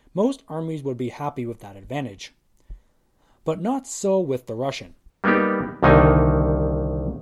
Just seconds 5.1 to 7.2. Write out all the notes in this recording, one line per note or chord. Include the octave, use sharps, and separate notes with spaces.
G3 A#3 B3 D#4 G4
C2 D3 D#3 A#3 D#4 G#5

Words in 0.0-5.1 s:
most armies would be happy with that advantage. But not so with the Russian,